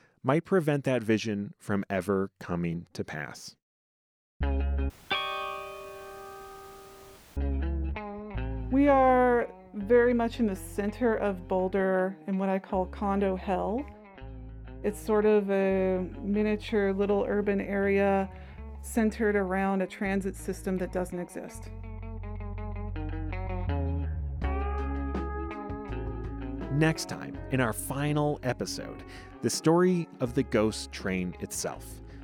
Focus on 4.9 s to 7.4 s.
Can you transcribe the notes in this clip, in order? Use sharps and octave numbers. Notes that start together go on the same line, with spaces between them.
G4 D5 D#5 C#6